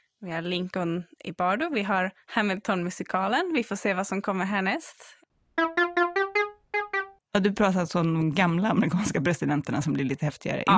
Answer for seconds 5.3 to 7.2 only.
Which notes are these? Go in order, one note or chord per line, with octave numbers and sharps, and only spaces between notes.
E4
F4
F4
G4
G#4
G#4
G4